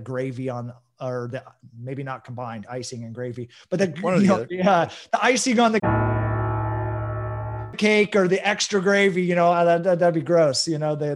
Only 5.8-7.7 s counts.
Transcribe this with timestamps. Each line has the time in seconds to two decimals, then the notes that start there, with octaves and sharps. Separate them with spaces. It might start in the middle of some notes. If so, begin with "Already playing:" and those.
5.82 D1 B1 A2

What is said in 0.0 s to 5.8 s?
gravy on or the maybe not combined icing and gravy, but the, you know, yeah, the icing on the